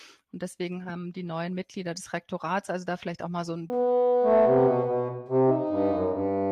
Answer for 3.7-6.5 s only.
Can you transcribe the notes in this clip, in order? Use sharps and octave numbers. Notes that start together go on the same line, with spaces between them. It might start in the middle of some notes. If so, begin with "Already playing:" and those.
Already playing: B3
A3
C3
B2
B2
C3
D#4
G2
F#2
G2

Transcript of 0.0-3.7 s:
Und deswegen haben die neuen Mitglieder des Rektorats, also da vielleicht auch mal so einen